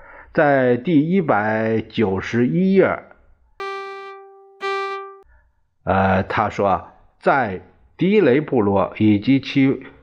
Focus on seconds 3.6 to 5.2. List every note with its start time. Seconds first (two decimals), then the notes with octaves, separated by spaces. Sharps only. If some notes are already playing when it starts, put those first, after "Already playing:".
Already playing: G4
4.61 G4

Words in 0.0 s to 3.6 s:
在第一百九十一页，